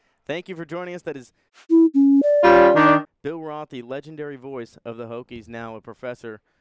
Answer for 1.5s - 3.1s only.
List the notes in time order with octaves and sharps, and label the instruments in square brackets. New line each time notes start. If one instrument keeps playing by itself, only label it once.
[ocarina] E4
C#4
D5
[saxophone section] G3 C#4 F4
D#3 D4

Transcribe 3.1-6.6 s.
Bill Roth, the legendary voice of the Hokies, now a professor